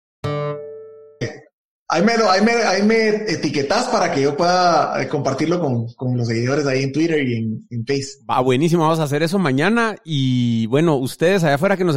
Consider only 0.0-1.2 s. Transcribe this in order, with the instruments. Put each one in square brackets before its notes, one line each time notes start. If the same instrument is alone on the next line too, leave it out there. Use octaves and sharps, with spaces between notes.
[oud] D3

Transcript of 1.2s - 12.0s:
Me Ahí me, ahí me, ahí me etiquetas para que yo pueda eh, compartirlo con, con los seguidores ahí en Twitter y en, en Facebook. Va, buenísimo, vamos a hacer eso mañana. Y bueno, ustedes allá afuera que nos